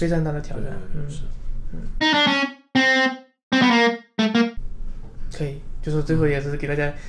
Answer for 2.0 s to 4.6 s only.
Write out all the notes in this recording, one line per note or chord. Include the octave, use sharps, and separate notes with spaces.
D#4
D4
C#4
C4
C4
B3
A#3
A3
A#3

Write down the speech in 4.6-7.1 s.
可以，就是最后也是给大家